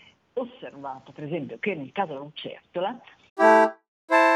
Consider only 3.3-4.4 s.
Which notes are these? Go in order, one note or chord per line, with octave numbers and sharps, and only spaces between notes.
A3 E4 G4
E4 C5 A5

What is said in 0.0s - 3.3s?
osservato, per esempio, che nel caso della lucertola